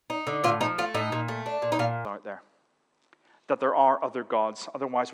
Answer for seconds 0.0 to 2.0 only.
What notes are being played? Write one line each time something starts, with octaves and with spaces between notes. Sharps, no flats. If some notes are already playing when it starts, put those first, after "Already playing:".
D#4
D3
A2 F4
F3 D#4
A3 F4
A2 D#4
A#2
A3
D4
A#2
D#4
A#2 F4